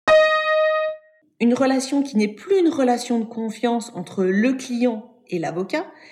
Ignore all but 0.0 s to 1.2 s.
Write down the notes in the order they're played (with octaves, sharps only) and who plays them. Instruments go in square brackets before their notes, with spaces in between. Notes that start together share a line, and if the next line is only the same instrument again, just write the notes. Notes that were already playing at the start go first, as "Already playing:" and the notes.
[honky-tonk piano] D#5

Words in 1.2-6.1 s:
une relation qui n'est plus une relation de confiance entre le client et l'avocat,